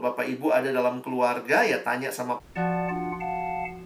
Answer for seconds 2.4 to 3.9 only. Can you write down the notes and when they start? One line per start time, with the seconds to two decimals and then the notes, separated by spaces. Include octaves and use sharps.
2.56 F3 F#4 D5 F#5 A5
2.89 D4 F4 F#5
3.20 F5 F#5 A5